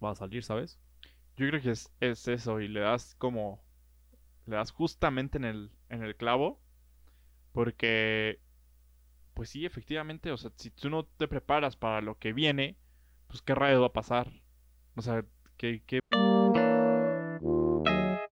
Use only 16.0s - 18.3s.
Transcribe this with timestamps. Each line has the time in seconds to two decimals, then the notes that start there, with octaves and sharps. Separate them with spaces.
16.13 G3 A#3 D5
16.55 E3 D4 C#5
17.42 D#2 F4
17.86 F#3 G#4 D#5 E5